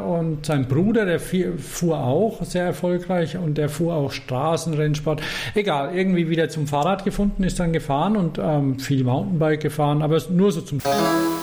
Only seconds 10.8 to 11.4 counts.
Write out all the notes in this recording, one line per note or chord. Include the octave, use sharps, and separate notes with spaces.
C#3
G#3
E3
E4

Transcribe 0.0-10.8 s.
und sein Bruder, der fuhr auch sehr erfolgreich und der fuhr auch Straßenrennsport. Egal, irgendwie wieder zum Fahrrad gefunden, ist dann gefahren und ähm, viel Mountainbike gefahren, aber nur so zum